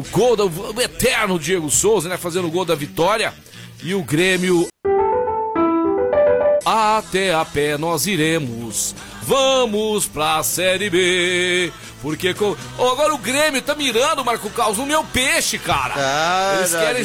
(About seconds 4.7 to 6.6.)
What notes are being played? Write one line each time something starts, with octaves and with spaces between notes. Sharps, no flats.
G4
A4
B4
A4
E4
G4
B4
D5
B4
D5